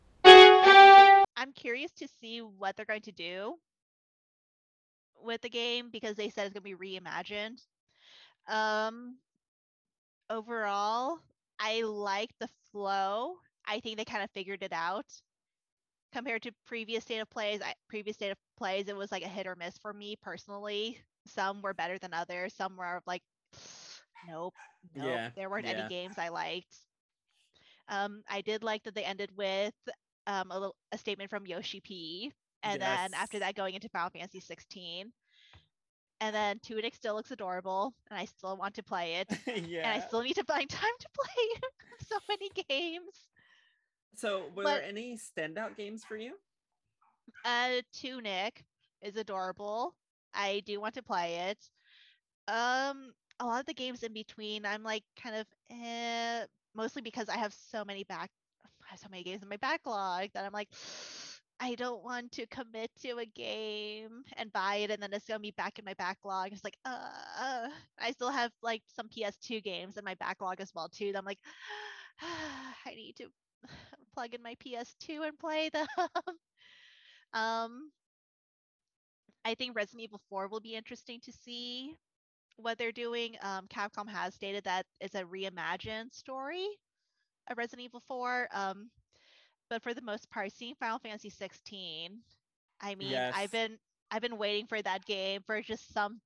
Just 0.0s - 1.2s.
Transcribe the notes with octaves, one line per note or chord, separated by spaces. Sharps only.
F#4 G#4
G4